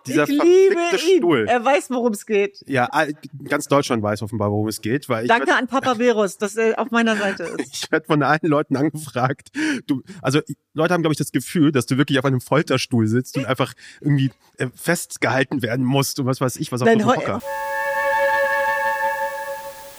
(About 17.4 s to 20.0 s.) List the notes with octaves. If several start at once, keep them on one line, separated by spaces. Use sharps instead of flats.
C#5 A5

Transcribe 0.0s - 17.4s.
Dieser ich liebe ihn. Stuhl. Er weiß, worum es geht. ja, ganz Deutschland weiß offenbar, worum es geht, weil ich Danke an Papa Verus, dass er auf meiner Seite ist. Ich werde von allen Leuten angefragt. Du, also Leute haben, glaube ich, das Gefühl, dass du wirklich auf einem Folterstuhl sitzt und einfach irgendwie äh, festgehalten werden musst und was weiß ich, was auf Nein, dem heu Hocker.